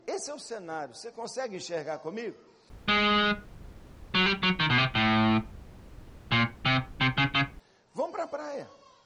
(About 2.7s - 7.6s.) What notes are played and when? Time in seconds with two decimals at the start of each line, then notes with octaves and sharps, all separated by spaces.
2.88 G#3
4.15 F#3
4.26 G3
4.43 F#3
4.60 D#3
4.70 B2
4.78 C3
4.95 A2
6.32 A#2
6.66 C3
7.01 C3
7.18 C#3
7.35 C#3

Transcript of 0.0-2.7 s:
Esse é o cenário. Você consegue enxergar comigo?